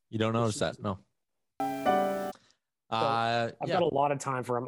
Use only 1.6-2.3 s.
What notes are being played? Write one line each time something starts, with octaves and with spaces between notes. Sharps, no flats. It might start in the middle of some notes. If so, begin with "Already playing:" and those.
Already playing: C#3 E5 G5
G3 D5 F#5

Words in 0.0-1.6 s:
You don't notice that. No.